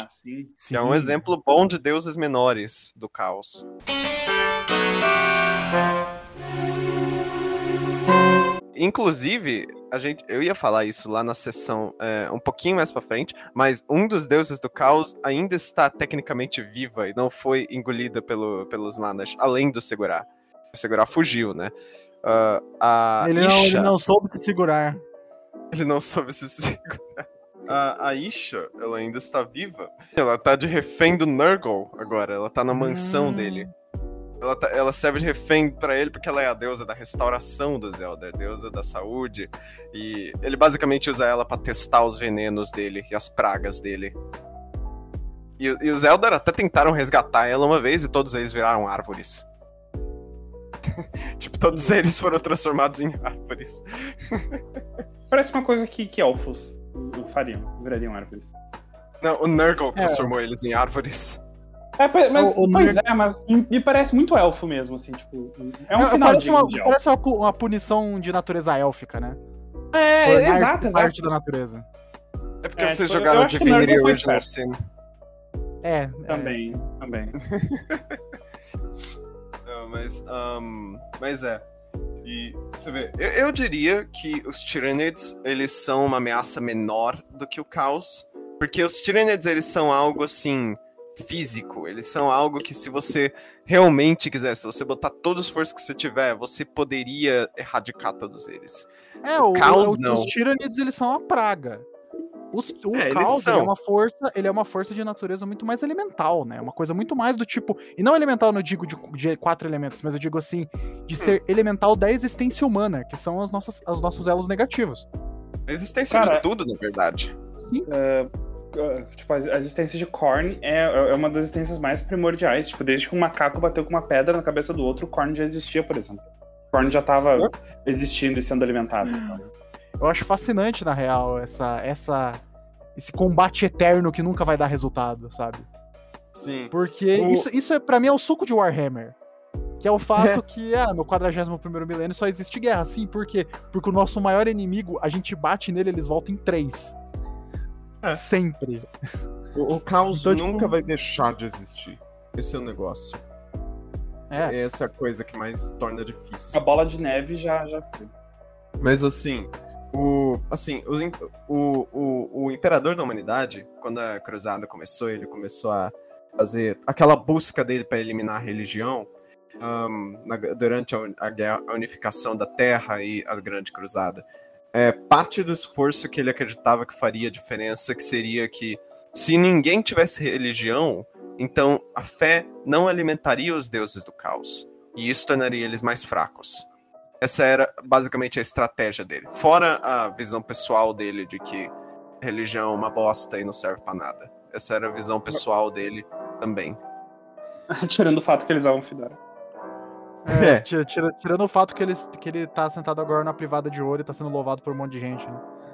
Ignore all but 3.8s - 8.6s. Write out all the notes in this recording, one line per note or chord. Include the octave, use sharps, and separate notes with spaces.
C#4
D4
G3 A4
F#3 A3 B3 D#4 F#4
F2 F#4 G4 E5
F3
C#3 F4 F#4
F#3 C5